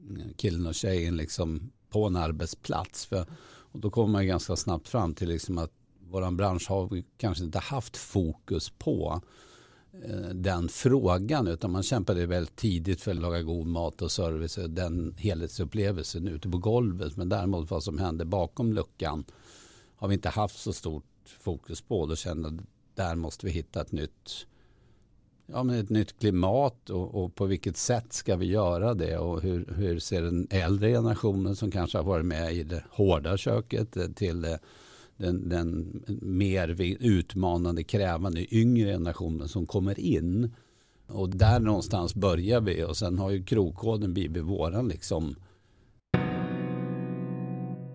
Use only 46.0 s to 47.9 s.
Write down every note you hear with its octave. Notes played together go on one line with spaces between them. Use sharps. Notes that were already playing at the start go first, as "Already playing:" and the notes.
C3 F3 F#3 B3 D#4